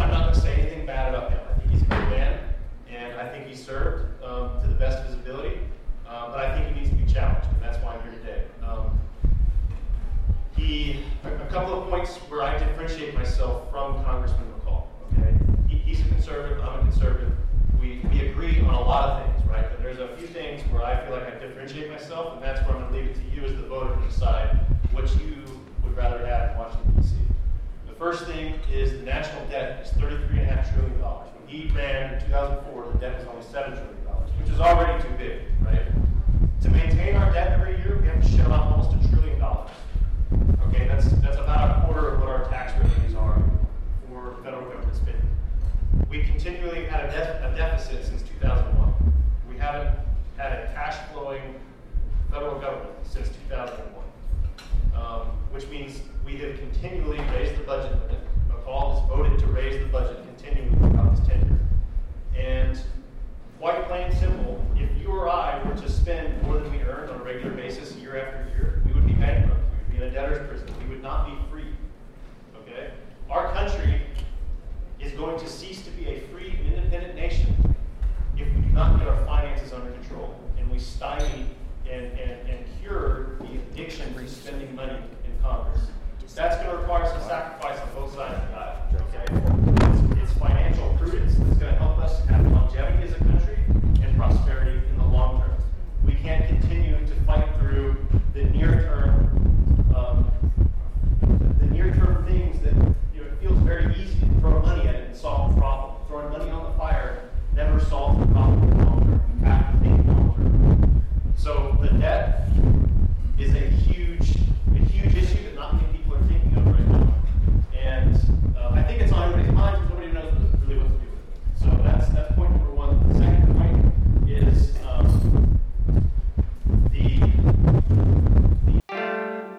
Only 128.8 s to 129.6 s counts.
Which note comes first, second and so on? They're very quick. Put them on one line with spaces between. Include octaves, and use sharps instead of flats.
G4 G3 F4 A3